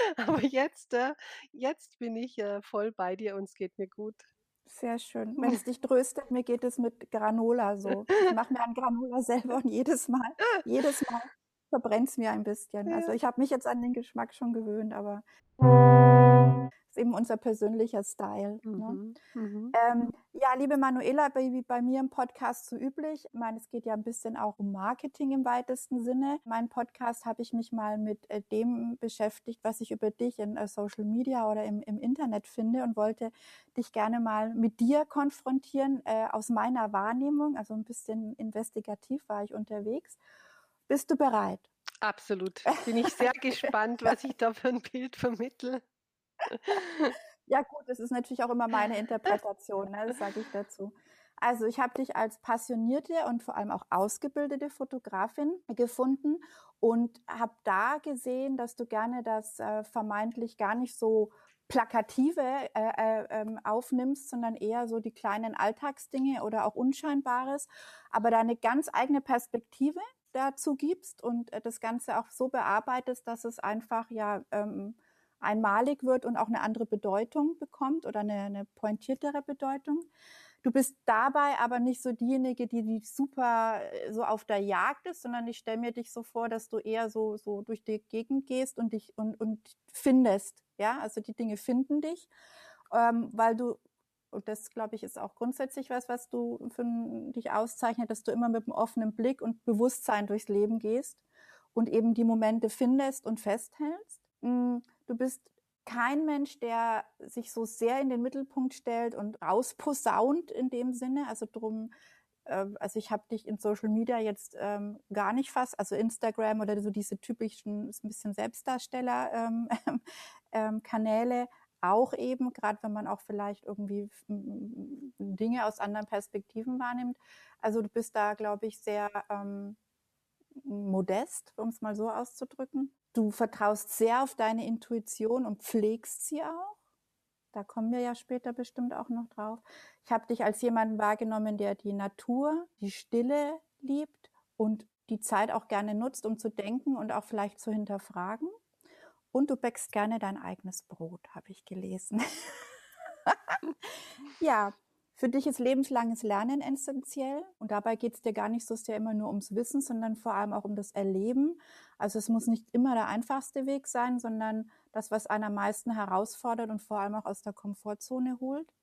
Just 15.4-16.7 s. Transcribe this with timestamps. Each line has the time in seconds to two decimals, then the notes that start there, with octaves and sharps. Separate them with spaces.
15.62 C3 B3